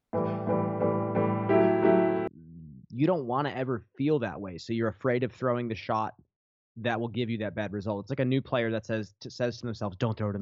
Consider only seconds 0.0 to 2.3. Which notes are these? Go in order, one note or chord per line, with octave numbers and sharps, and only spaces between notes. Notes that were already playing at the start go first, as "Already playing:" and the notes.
A2 E3 G3
A2 E3 G3
A2 E3 G3
A2 E3 G3
F#3 A3 E4 G4
F#3 A3 E4 G4